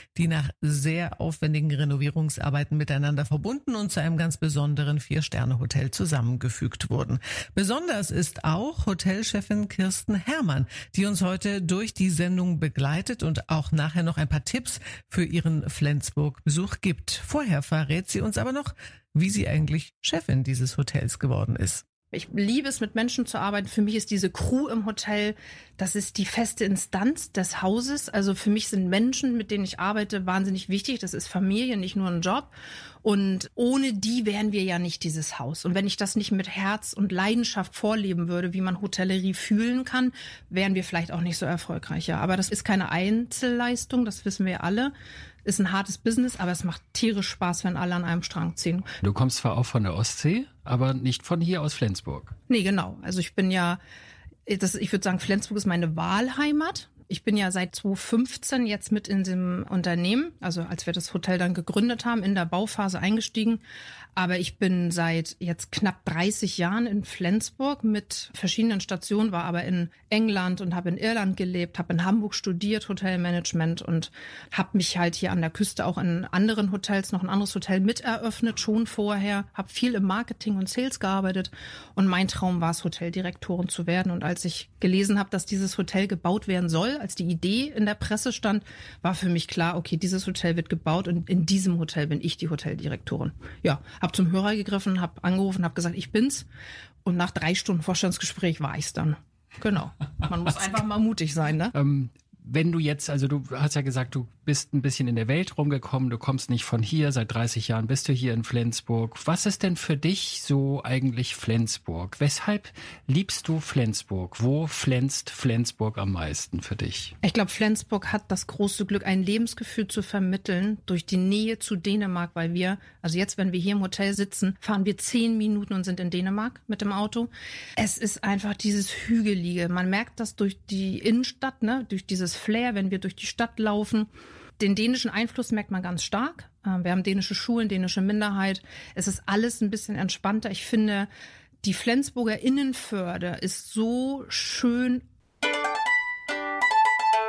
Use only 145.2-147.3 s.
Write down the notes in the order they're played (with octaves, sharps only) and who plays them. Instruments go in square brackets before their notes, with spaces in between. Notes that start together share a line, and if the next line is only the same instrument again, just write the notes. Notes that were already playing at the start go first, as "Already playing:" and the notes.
[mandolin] D4 A4 B4
D5
G5
A5
B5
D4 G4
B5
A5
B5
A5
A3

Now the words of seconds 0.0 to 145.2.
die nach sehr aufwendigen Renovierungsarbeiten miteinander verbunden und zu einem ganz besonderen Vier-Sterne-Hotel zusammengefügt wurden. Besonders ist auch auch Hotelchefin Kirsten Herrmann, die uns heute durch die Sendung begleitet und auch nachher noch ein paar Tipps für ihren Flensburg-Besuch gibt. Vorher verrät sie uns aber noch, wie sie eigentlich Chefin dieses Hotels geworden ist. Ich liebe es, mit Menschen zu arbeiten. Für mich ist diese Crew im Hotel, das ist die feste Instanz des Hauses. Also für mich sind Menschen, mit denen ich arbeite, wahnsinnig wichtig. Das ist Familie, nicht nur ein Job. Und ohne die wären wir ja nicht dieses Haus. Und wenn ich das nicht mit Herz und Leidenschaft vorleben würde, wie man Hotellerie fühlen kann, wären wir vielleicht auch nicht so erfolgreich. Ja, aber das ist keine Einzelleistung, das wissen wir alle ist ein hartes Business, aber es macht tierisch Spaß, wenn alle an einem Strang ziehen. Du kommst zwar auch von der Ostsee, aber nicht von hier aus Flensburg. Nee, genau. Also ich bin ja, das, ich würde sagen, Flensburg ist meine Wahlheimat. Ich bin ja seit 2015 jetzt mit in dem Unternehmen, also als wir das Hotel dann gegründet haben, in der Bauphase eingestiegen. Aber ich bin seit jetzt knapp 30 Jahren in Flensburg mit verschiedenen Stationen, war aber in England und habe in Irland gelebt, habe in Hamburg studiert, Hotelmanagement und habe mich halt hier an der Küste auch in anderen Hotels, noch ein anderes Hotel mit eröffnet, schon vorher, habe viel im Marketing und Sales gearbeitet und mein Traum war es, Hoteldirektorin zu werden. Und als ich gelesen habe, dass dieses Hotel gebaut werden soll, als die Idee in der Presse stand, war für mich klar, okay, dieses Hotel wird gebaut und in diesem Hotel bin ich die Hoteldirektorin. Ja, habe zum Hörer gegriffen, habe angerufen, habe gesagt, ich bin's. Und nach drei Stunden Vorstandsgespräch war ich's dann. Genau. Man muss einfach mal mutig sein, ne? Ähm, wenn du jetzt, also du hast ja gesagt, du bist ein bisschen in der Welt rumgekommen, du kommst nicht von hier, seit 30 Jahren bist du hier in Flensburg. Was ist denn für dich so eigentlich Flensburg? Weshalb liebst du Flensburg? Wo flänzt Flensburg am meisten für dich? Ich glaube, Flensburg hat das große Glück, ein Lebensgefühl zu vermitteln durch die Nähe zu Dänemark, weil wir, also jetzt, wenn wir hier im Hotel sitzen, fahren wir zehn Minuten und sind in Dänemark mit dem Auto. Es ist einfach dieses Hügelige. Man merkt das durch die Innenstadt, ne, durch dieses Flair, wenn wir durch die Stadt laufen. Den dänischen Einfluss merkt man ganz stark. Ähm, wir haben dänische Schulen, dänische Minderheit. Es ist alles ein bisschen entspannter. Ich finde, die Flensburger Innenförde ist so schön